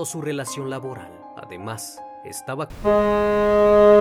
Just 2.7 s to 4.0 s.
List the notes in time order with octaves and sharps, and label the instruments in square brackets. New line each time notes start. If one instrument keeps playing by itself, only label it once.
[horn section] G#3